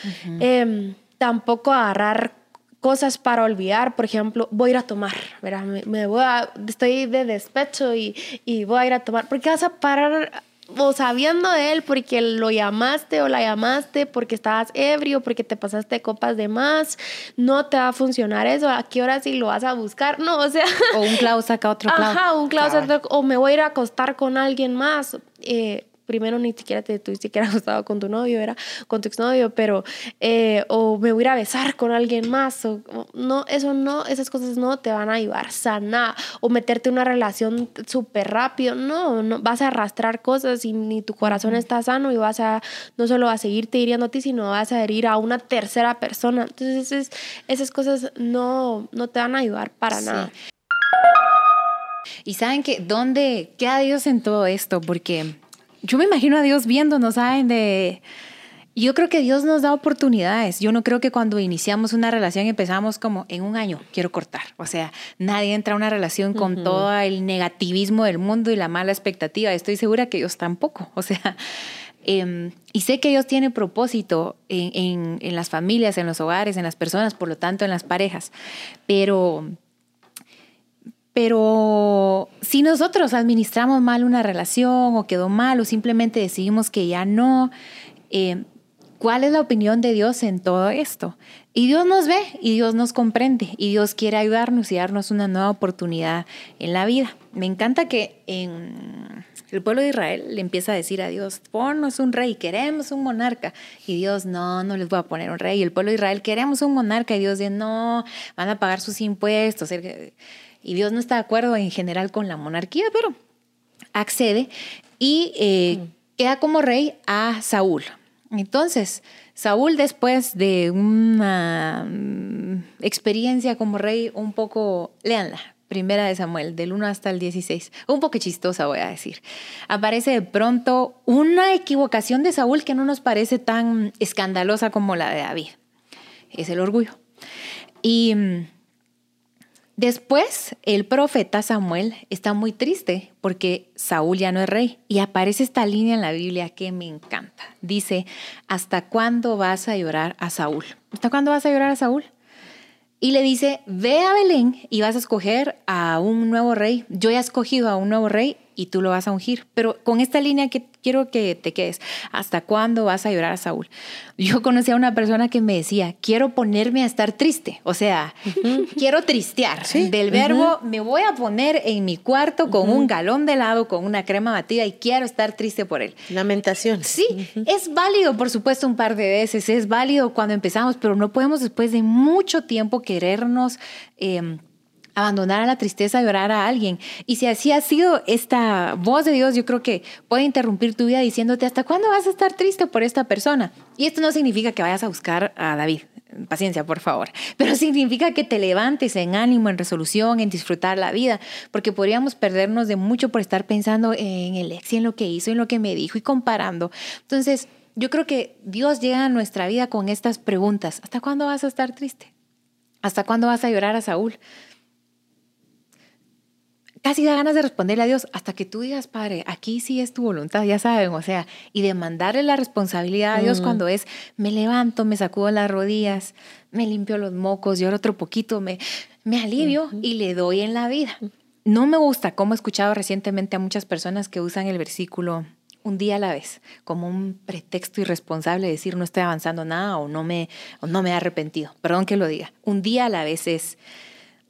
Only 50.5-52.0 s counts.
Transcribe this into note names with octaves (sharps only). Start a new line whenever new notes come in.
F6
G#6
F#5
F5
D#6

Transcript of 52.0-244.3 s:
Y saben que, ¿dónde queda Dios en todo esto? Porque yo me imagino a Dios viéndonos, ¿saben? De... Yo creo que Dios nos da oportunidades. Yo no creo que cuando iniciamos una relación empezamos como en un año, quiero cortar. O sea, nadie entra a una relación con todo el negativismo del mundo y la mala expectativa. Estoy segura que Dios tampoco. O sea, em, y sé que Dios tiene propósito en, en las familias, en los hogares, en las personas, por lo tanto en las parejas. Pero pero si nosotros administramos mal una relación o quedó mal o simplemente decidimos que ya no, eh, ¿cuál es la opinión de Dios en todo esto? Y Dios nos ve y Dios nos comprende y Dios quiere ayudarnos y darnos una nueva oportunidad en la vida. Me encanta que en el pueblo de Israel le empieza a decir a Dios, ponnos un rey, queremos un monarca. Y Dios, no, no les voy a poner un rey. Y el pueblo de Israel, queremos un monarca. Y Dios dice, no, van a pagar sus impuestos. Y Dios no está de acuerdo en general con la monarquía, pero accede y eh, queda como rey a Saúl. Entonces, Saúl después de una mm, experiencia como rey un poco, léanla, primera de Samuel, del 1 hasta el 16, un poco chistosa voy a decir, aparece de pronto una equivocación de Saúl que no nos parece tan escandalosa como la de David. Es el orgullo. Y mm, Después, el profeta Samuel está muy triste porque Saúl ya no es rey. Y aparece esta línea en la Biblia que me encanta. Dice, ¿hasta cuándo vas a llorar a Saúl? ¿Hasta cuándo vas a llorar a Saúl? Y le dice, ve a Belén y vas a escoger a un nuevo rey. Yo he escogido a un nuevo rey y tú lo vas a ungir. Pero con esta línea que quiero que te quedes, ¿hasta cuándo vas a llorar a Saúl? Yo conocí a una persona que me decía, quiero ponerme a estar triste, o sea, quiero tristear. Del verbo, me voy a poner en mi cuarto con un galón de helado, con una crema batida y quiero estar triste por él. Lamentación. Sí, es válido, por supuesto, un par de veces, es válido cuando empezamos, pero no podemos después de mucho tiempo querernos... Eh, abandonar a la tristeza y orar a alguien. Y si así ha sido esta voz de Dios, yo creo que puede interrumpir tu vida diciéndote, ¿hasta cuándo vas a estar triste por esta persona? Y esto no significa que vayas a buscar a David. Paciencia, por favor. Pero significa que te levantes en ánimo, en resolución, en disfrutar la vida, porque podríamos perdernos de mucho por estar pensando en el ex y en lo que hizo, en lo que me dijo y comparando. Entonces, yo creo que Dios llega a nuestra vida con estas preguntas. ¿Hasta cuándo vas a estar triste? ¿Hasta cuándo vas a llorar a Saúl? Casi da ganas de responderle a Dios hasta que tú digas, Padre, aquí sí es tu voluntad, ya saben, o sea, y de mandarle la responsabilidad a Dios cuando es, me levanto, me sacudo las rodillas, me limpio los mocos, lloro otro poquito, me, me alivio y le doy en la vida. No me gusta, como he escuchado recientemente a muchas personas que usan el versículo un día a la vez, como un pretexto irresponsable de decir no estoy avanzando nada o no me, o no me he arrepentido. Perdón que lo diga. Un día a la vez es